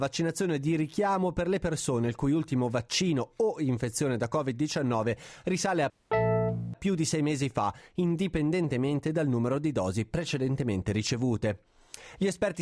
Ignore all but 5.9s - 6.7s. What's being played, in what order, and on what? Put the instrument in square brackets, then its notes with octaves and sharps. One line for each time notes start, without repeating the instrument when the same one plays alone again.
[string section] A#1 [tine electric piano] A4 E5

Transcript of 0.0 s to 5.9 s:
vaccinazione di richiamo per le persone il cui ultimo vaccino o infezione da Covid-19 risale a